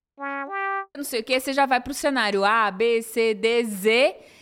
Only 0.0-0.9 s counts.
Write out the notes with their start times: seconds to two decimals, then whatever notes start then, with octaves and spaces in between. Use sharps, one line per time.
0.19 C#4
0.49 G4